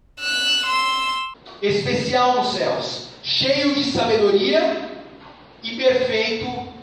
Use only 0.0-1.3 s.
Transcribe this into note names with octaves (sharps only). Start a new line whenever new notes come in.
E6 F#6
C6 E6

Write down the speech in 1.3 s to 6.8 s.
especial nos céus. Cheio de sabedoria e perfeito